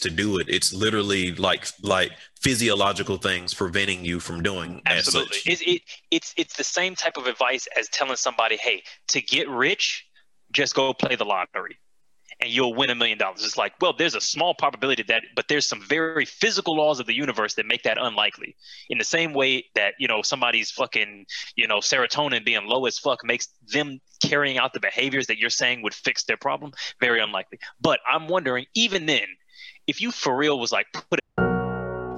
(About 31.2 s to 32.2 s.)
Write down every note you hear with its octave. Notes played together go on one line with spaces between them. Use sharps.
B1 F#3 F#4 A#4 F6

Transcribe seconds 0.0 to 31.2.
to do it. It's literally like like physiological things preventing you from doing Absolutely. It's, it, it's it's the same type of advice as telling somebody, hey, to get rich, just go play the lottery. And you'll win a million dollars. It's like, well, there's a small probability that, but there's some very physical laws of the universe that make that unlikely. In the same way that, you know, somebody's fucking, you know, serotonin being low as fuck makes them carrying out the behaviors that you're saying would fix their problem very unlikely. But I'm wondering, even then, if you for real was like put